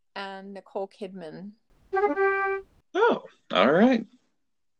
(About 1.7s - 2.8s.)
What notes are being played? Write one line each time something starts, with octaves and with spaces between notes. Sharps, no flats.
G4
G#4
D4
G4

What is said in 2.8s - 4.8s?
Oh, all right.